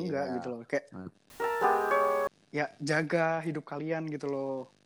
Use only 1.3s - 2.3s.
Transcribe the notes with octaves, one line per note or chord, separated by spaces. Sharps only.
A#4 E5 A5
G#3 B3 G4
C#5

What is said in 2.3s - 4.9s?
ya jaga hidup kalian gitu loh